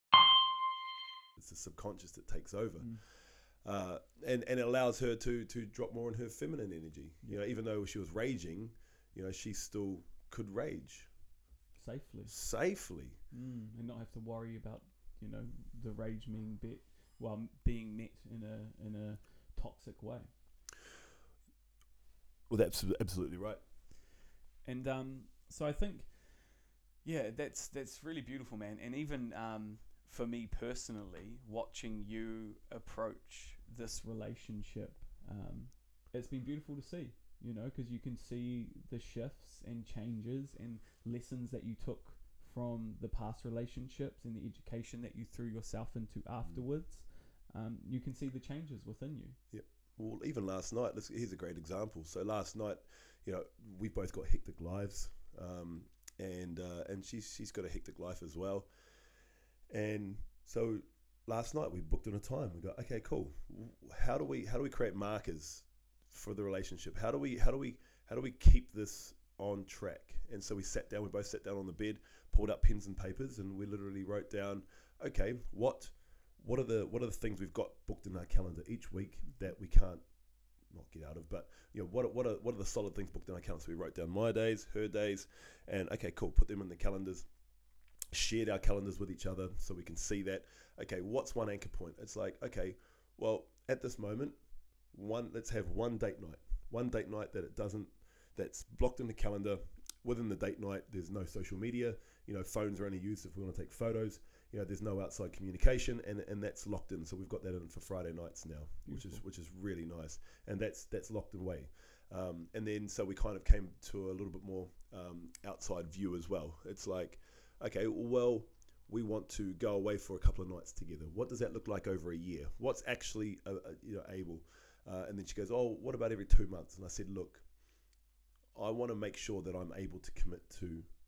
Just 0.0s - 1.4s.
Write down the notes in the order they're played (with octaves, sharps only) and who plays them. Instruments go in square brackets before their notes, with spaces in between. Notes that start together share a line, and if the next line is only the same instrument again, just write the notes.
[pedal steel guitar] C6